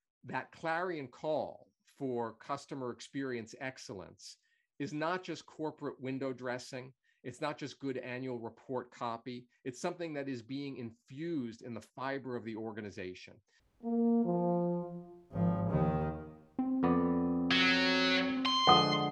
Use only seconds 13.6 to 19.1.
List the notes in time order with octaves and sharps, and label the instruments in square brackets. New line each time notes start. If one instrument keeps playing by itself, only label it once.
[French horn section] A#3
F3
[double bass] G#1 F3
D#2 D#3
[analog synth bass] C4
[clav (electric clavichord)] F2 B3 D5
[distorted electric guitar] F#3
C6
[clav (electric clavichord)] D3 F3 G#3 [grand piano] F#5 D#6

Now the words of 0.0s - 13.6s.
that clarion call for customer experience excellence is not just corporate window dressing. It's not just good annual report copy. It's something that is being infused in the fiber of the organization.